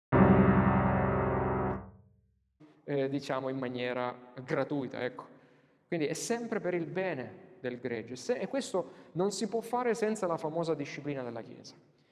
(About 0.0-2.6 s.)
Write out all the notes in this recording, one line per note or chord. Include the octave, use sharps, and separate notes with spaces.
C2 F2 G#2 F#3 G3